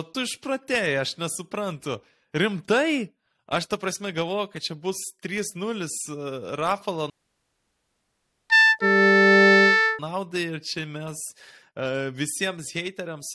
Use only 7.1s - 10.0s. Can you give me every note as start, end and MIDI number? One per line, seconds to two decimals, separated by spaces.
8.51 8.72 81
8.83 9.70 55
8.83 9.95 69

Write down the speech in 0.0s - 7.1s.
tu išpratėjai, aš nesuprantu. Rimtai? Aš ta prasme galvoju, kad čia bus 3-0 e, Rafalo